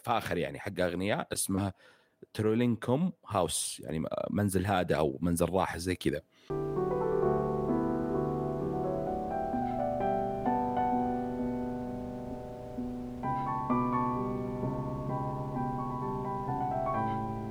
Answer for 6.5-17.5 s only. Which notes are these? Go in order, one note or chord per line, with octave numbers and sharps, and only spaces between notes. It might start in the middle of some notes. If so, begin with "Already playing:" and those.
Already playing: D3 B3 E4 G4 A4
F#3 F#4
B4
A4
G4
D2 F#4
B3 E4
G4
D3 F#4
F#3 E4 G4
F#5
C#5 E5
D2 D5 F#5
E5 G5
B2 G5
F#5
E5
D5 F#5
G3 E5 G5
B3 F#5 A5
F#5 A5
B2
B2
G3
B3
B2
C#2 G5 B5
A5 C#6
B2 B5 D6
A5 C#6
G3
C#2
C#2 G5 B5
B2 G5 B5
A5 C#6
B5
G3 A5 C#6
G5 B5
C#2 F#5 A5
F#5
E5 G5
C#6
A2 G5 B5